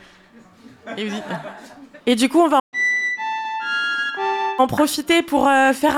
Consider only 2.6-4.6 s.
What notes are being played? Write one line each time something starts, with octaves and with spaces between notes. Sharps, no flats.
B6
A5
F6 G#6
G4 A5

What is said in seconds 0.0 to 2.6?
Et, du coup, on va